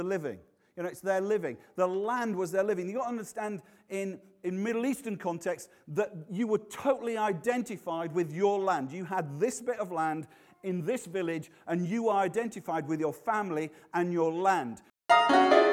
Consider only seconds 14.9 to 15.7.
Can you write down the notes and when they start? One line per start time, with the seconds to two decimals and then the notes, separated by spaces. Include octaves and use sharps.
15.09 F5 A#5 D#6
15.29 C#4 F#4
15.51 E4 F4 G#4 D5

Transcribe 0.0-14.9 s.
living. You know, it's their living. The land was their living. You've got to understand in, in Middle Eastern context that you were totally identified with your land. You had this bit of land in this village and you are identified with your family and your land.